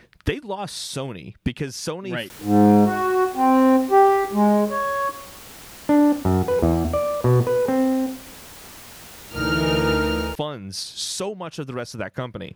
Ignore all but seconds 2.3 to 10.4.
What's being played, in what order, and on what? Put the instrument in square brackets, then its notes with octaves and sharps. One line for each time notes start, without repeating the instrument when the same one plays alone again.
[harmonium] G#2
F#4
C4
G4
G#3
C#5
[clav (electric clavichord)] D4
F#2
B4
E2
D5
B2
B4
C4
[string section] D2 E3 D#4 A#4 F6